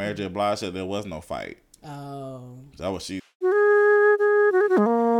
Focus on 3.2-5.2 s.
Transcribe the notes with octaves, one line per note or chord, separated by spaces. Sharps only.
F#4
G#4
G#4
F#4
G#4
F#4
G#3
A#3